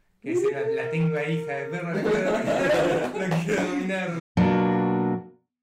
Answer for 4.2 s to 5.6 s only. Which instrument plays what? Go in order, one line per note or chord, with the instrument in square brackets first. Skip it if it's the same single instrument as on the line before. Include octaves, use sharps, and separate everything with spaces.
[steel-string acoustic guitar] B2 F#3 A#3 D4 F4 F#4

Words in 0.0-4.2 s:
Que esa la, la tengo ahí, hija de perro, la quiero dominar, la quiero dominar,